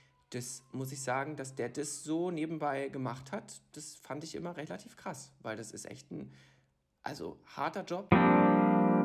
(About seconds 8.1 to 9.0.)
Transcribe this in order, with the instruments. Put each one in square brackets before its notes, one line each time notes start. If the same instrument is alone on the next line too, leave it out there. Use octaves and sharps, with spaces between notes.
[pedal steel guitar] F3 G3 A#3 C4 D4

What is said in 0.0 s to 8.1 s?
das muss ich sagen, dass der das so nebenbei gemacht hat, das fand ich immer relativ krass, weil das ist echt ein, also harter Job.